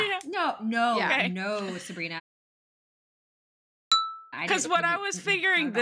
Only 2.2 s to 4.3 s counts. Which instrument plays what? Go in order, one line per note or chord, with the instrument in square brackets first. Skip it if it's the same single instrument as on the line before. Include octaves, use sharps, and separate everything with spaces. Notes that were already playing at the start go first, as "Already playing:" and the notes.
[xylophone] E6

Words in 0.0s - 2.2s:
Yeah. No, no, Okay. no, Sabrina.